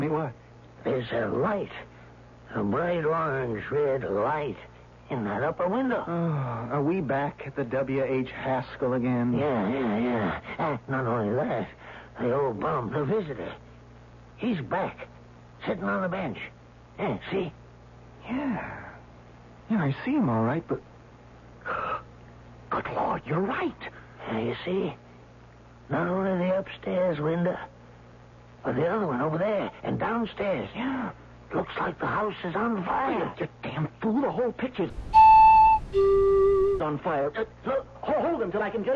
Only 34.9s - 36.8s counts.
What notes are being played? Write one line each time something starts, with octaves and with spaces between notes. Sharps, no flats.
A5
G4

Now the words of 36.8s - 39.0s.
on fire. Uh, look, hold, hold him till I can get